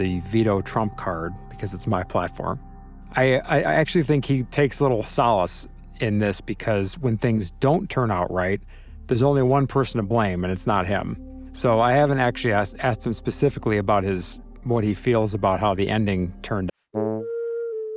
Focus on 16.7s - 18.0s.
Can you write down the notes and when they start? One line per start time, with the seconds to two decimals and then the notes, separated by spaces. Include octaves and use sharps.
16.94 A2 G#4
17.08 A4
17.20 A#4
17.72 A4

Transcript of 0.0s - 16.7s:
the veto trump card because it's my platform. I, I actually think he takes little solace in this because when things don't turn out right, there's only one person to blame, and it's not him. So I haven't actually asked, asked him specifically about his what he feels about how the ending turned